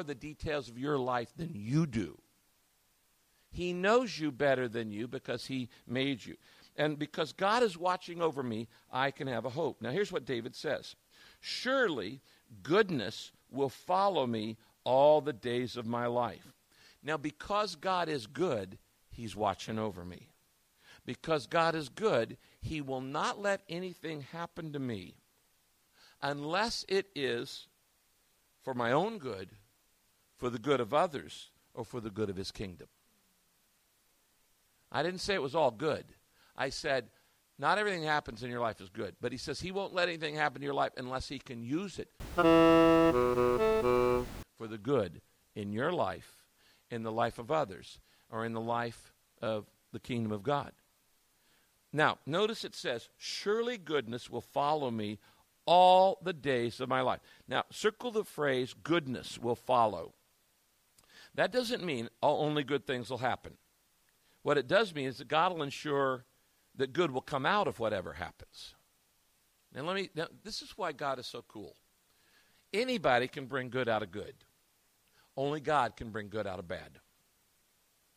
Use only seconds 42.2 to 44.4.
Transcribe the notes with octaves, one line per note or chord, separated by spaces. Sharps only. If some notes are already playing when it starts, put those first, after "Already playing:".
F3
E3
B2
B2
A3
B2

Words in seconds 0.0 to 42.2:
the details of your life than you do. He knows you better than you because he made you. And because God is watching over me, I can have a hope. Now, here's what David says Surely goodness will follow me all the days of my life. Now, because God is good, he's watching over me. Because God is good, he will not let anything happen to me unless it is for my own good, for the good of others, or for the good of his kingdom. I didn't say it was all good. I said, not everything happens in your life is good. But he says he won't let anything happen in your life unless he can use it